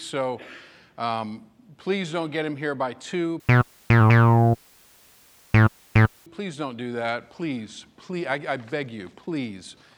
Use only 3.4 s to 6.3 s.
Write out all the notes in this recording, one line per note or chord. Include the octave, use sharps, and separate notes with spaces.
B2
A#2
A2
A#2
A2
A2